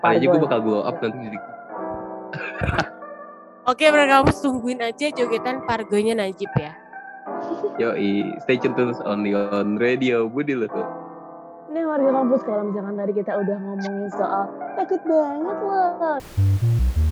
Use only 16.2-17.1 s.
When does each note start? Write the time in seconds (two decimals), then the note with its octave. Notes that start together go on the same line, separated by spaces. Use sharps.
16.37 G2
16.62 A#2
16.79 B1
16.96 D#2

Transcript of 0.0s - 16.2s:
kali aja gue bakal blow up nanti Oke, mereka kamu tungguin aja jogetan Pargonya Najib ya. Yoi, stay tune terus on the on radio Budi lo tuh. Ini warga kampus kalau misalkan tadi kita udah ngomongin soal takut banget loh